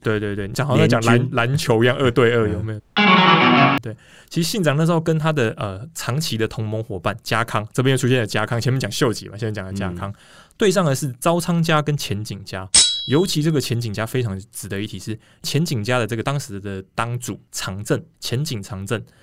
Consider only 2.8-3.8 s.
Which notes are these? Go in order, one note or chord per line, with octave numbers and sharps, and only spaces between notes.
G#3
F#3
F#3
E3
B2
C#3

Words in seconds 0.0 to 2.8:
对对对，讲好像讲篮篮球一样，二对二有没有？